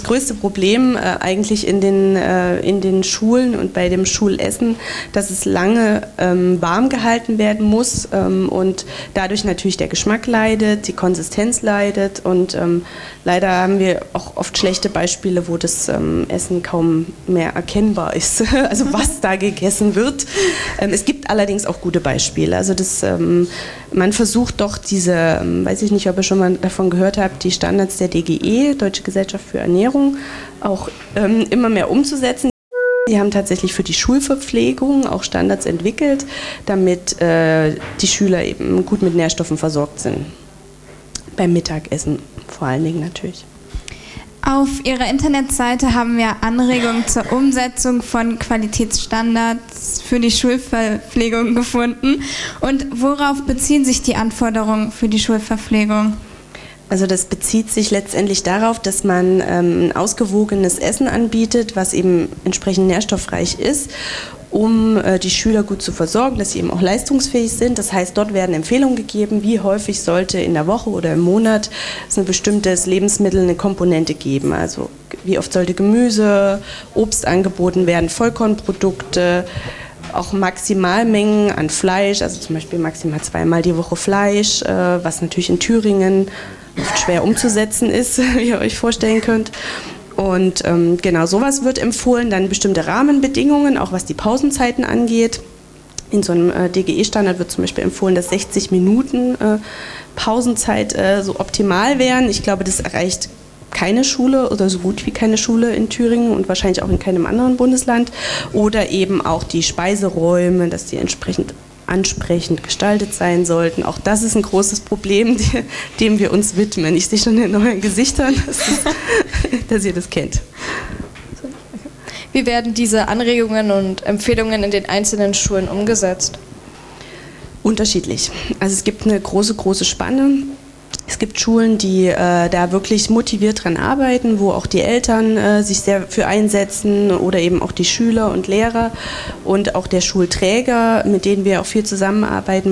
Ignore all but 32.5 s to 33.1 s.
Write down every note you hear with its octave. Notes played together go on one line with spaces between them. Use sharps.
B4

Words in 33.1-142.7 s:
Die haben tatsächlich für die Schulverpflegung auch Standards entwickelt, damit äh, die Schüler eben gut mit Nährstoffen versorgt sind. Beim Mittagessen vor allen Dingen natürlich. Auf Ihrer Internetseite haben wir Anregungen zur Umsetzung von Qualitätsstandards für die Schulverpflegung gefunden. Und worauf beziehen sich die Anforderungen für die Schulverpflegung? Also das bezieht sich letztendlich darauf, dass man ähm, ein ausgewogenes Essen anbietet, was eben entsprechend nährstoffreich ist, um äh, die Schüler gut zu versorgen, dass sie eben auch leistungsfähig sind. Das heißt, dort werden Empfehlungen gegeben, wie häufig sollte in der Woche oder im Monat so ein bestimmtes Lebensmittel eine Komponente geben. Also wie oft sollte Gemüse, Obst angeboten werden, Vollkornprodukte auch Maximalmengen an Fleisch, also zum Beispiel maximal zweimal die Woche Fleisch, äh, was natürlich in Thüringen oft schwer umzusetzen ist, wie ihr euch vorstellen könnt. Und ähm, genau sowas wird empfohlen, dann bestimmte Rahmenbedingungen, auch was die Pausenzeiten angeht. In so einem äh, DGE-Standard wird zum Beispiel empfohlen, dass 60 Minuten äh, Pausenzeit äh, so optimal wären. Ich glaube, das erreicht keine Schule oder so gut wie keine Schule in Thüringen und wahrscheinlich auch in keinem anderen Bundesland. Oder eben auch die Speiseräume, dass die entsprechend ansprechend gestaltet sein sollten. Auch das ist ein großes Problem, dem wir uns widmen. Ich sehe schon in euren Gesichtern, dass, dass ihr das kennt. Wie werden diese Anregungen und Empfehlungen in den einzelnen Schulen umgesetzt? Unterschiedlich. Also es gibt eine große, große Spanne. Es gibt Schulen, die äh, da wirklich motiviert dran arbeiten, wo auch die Eltern äh, sich sehr für einsetzen oder eben auch die Schüler und Lehrer und auch der Schulträger, mit denen wir auch viel zusammenarbeiten,